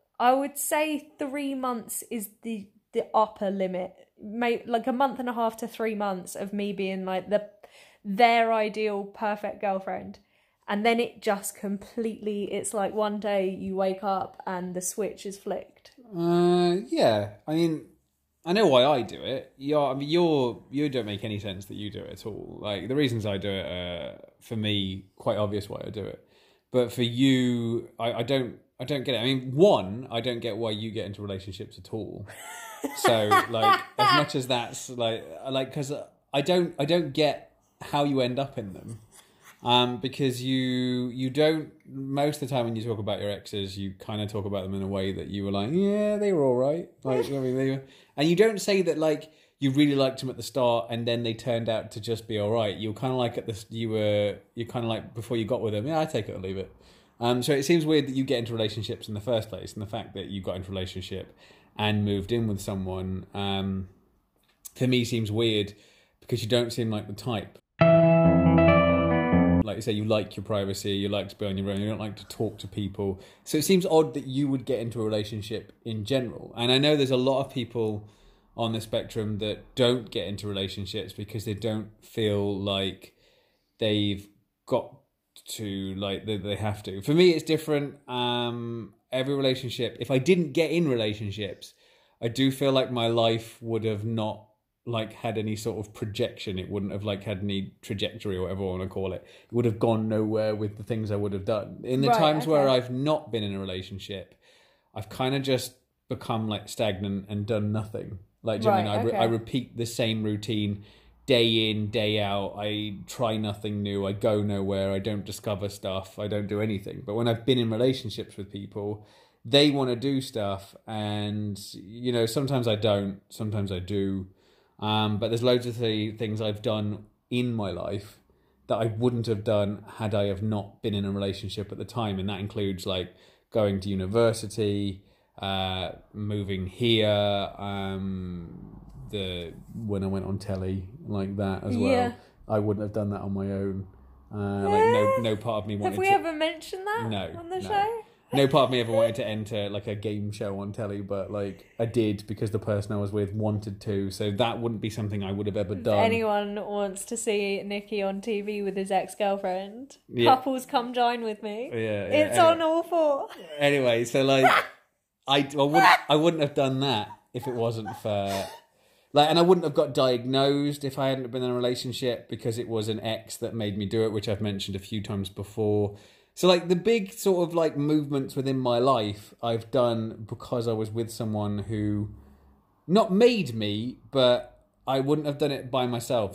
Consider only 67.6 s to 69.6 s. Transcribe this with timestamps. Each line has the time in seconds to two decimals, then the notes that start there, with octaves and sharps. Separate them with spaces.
67.81 E3 E5
68.03 E3
68.25 F2
68.46 E3
68.58 E5
68.67 F2 D5
68.90 E3
69.11 B3
69.33 F2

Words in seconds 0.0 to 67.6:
I would say three months is the, the upper limit. May, like a month and a half to three months of me being like the their ideal perfect girlfriend and then it just completely it's like one day you wake up and the switch is flicked Uh, yeah. I mean, I know why I do it. You're, I mean, you're you don't make any sense that you do it at all. Like the reasons I do it are for me quite obvious why I do it, but for you, I, I don't. I don't get it. I mean, one, I don't get why you get into relationships at all. So, like, as much as that's like, like, because I don't, I don't get how you end up in them um, because you you don't most of the time when you talk about your exes, you kind of talk about them in a way that you were like, yeah, they were all right, like I mean, they were, and you don't say that like you really liked them at the start and then they turned out to just be all right. You're kind of like at this, you were you're kind of like before you got with them, yeah, I take it or leave it. Um, so it seems weird that you get into relationships in the first place, and the fact that you got into relationship and moved in with someone, um, for me seems weird because you don't seem like the type.